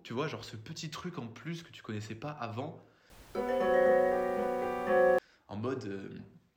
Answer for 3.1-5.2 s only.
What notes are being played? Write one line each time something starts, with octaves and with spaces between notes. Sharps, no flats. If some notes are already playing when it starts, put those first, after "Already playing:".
B3 G4
C5
F#3 C5
C#5
B3 C#5
G4
B3
G4
F#3 C5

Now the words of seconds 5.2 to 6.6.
en mode, euh,